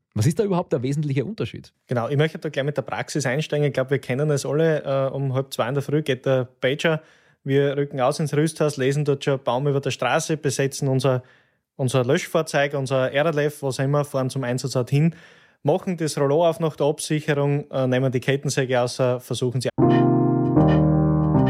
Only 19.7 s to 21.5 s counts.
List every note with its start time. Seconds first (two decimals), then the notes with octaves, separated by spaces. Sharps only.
19.78 C3 D#3 A#3 F4
20.56 D#2 D#3 G3
21.35 C3 G3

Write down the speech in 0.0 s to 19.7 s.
Was ist da überhaupt der wesentliche Unterschied? Genau, ich möchte da gleich mit der Praxis einsteigen. Ich glaube, wir kennen es alle. Äh, um halb zwei in der Früh geht der Pager. Wir rücken aus ins Rüsthaus, lesen dort schon Baum über der Straße, besetzen unser, unser Löschfahrzeug, unser RLF, was auch immer, fahren zum Einsatzort hin machen das Rollo auf nach der Absicherung, äh, nehmen die Kettensäge aus, äh, versuchen sie